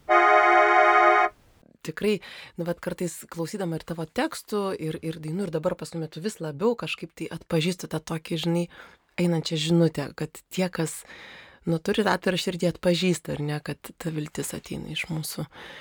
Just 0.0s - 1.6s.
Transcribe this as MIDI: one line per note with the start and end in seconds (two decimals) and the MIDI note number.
0.10 1.25 65
0.10 1.25 68
0.10 1.25 75
0.10 1.25 78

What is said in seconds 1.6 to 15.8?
tikrai, nu, bet kartais klausydama ir tavo tekstų, ir, ir dainų, ir dabar paskui metu vis labiau kažkaip tai atpažįstu tą tokį, žinai, einančią žinutę, kad tie, kas, nu, turi atvirą širdį atpažįsta, ar ne, kad ta viltis ateina iš mūsų